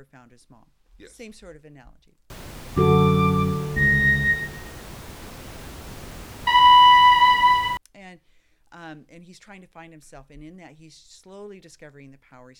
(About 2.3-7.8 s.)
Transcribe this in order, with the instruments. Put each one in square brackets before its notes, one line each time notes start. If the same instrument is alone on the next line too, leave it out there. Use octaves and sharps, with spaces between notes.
[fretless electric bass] F#2 [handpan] D3 F#4 A4 [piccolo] D6
[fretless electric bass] C#2 [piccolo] A#6
[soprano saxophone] B5